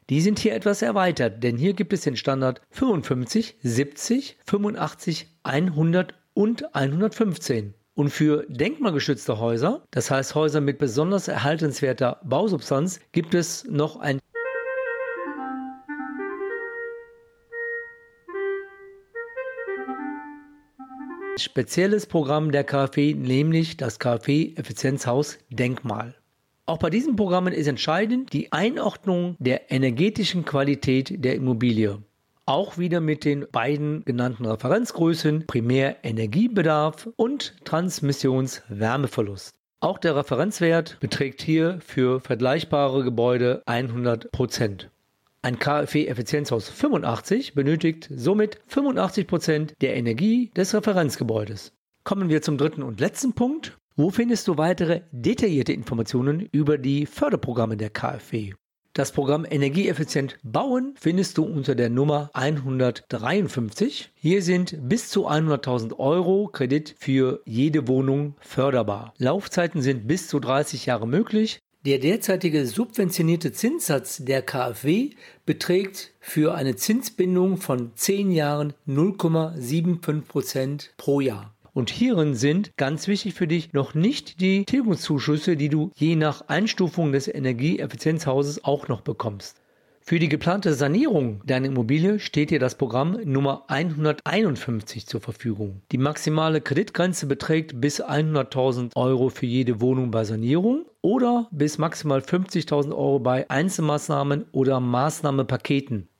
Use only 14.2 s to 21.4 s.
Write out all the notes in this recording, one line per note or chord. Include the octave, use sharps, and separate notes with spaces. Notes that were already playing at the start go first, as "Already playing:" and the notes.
A#4
C5
A#4
C5
C5
A#4
C5
A#4
F4
D4
C4
D4
C4
D4
G4
F4
G4
A#4
A#4
A#4
A#4
F4
G4
A#4
C5
A#4
G4
C4
C4
D4
C4
C4
D4
F4
G4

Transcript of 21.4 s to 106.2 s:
spezielles Programm der KfW, nämlich das KfW Effizienzhaus Denkmal. Auch bei diesen Programmen ist entscheidend die Einordnung der energetischen Qualität der Immobilie. Auch wieder mit den beiden genannten Referenzgrößen Primärenergiebedarf und Transmissionswärmeverlust. Auch der Referenzwert beträgt hier für vergleichbare Gebäude 100 Prozent. Ein KfW-Effizienzhaus 85 benötigt somit 85 Prozent der Energie des Referenzgebäudes. Kommen wir zum dritten und letzten Punkt. Wo findest du weitere detaillierte Informationen über die Förderprogramme der KfW? Das Programm Energieeffizient bauen findest du unter der Nummer 153. Hier sind bis zu 100.000 Euro Kredit für jede Wohnung förderbar. Laufzeiten sind bis zu 30 Jahre möglich. Der derzeitige subventionierte Zinssatz der KfW beträgt für eine Zinsbindung von 10 Jahren 0,75 Prozent pro Jahr. Und hierin sind ganz wichtig für dich noch nicht die Tilgungszuschüsse, die du je nach Einstufung des Energieeffizienzhauses auch noch bekommst. Für die geplante Sanierung deiner Immobilie steht dir das Programm Nummer 151 zur Verfügung. Die maximale Kreditgrenze beträgt bis 100.000 Euro für jede Wohnung bei Sanierung oder bis maximal 50.000 Euro bei Einzelmaßnahmen oder Maßnahmepaketen.